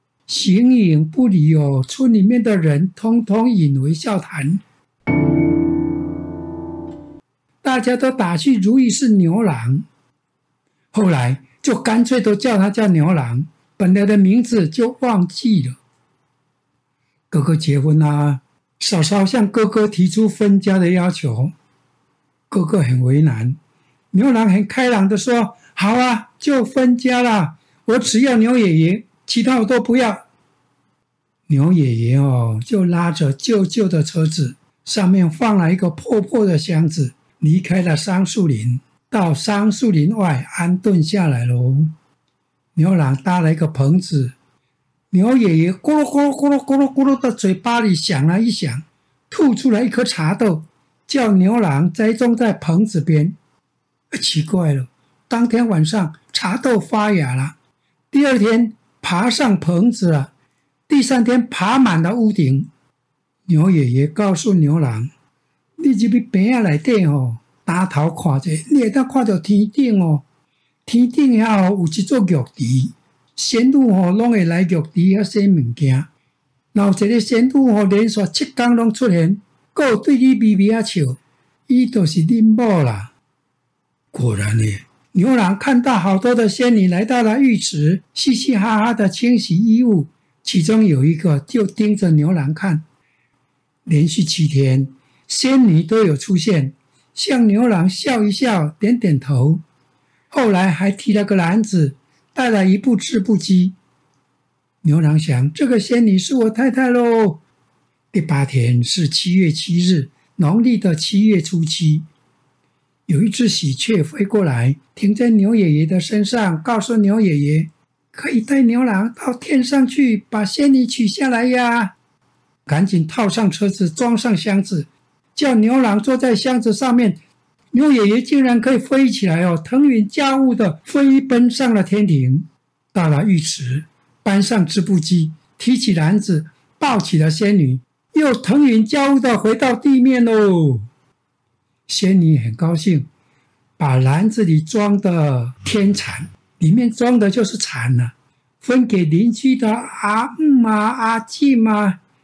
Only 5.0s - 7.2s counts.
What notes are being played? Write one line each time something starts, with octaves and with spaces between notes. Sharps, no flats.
F2 D3 E3 D4 E4 C#7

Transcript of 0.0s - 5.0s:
形影不离哦，村里面的人通通引为笑谈，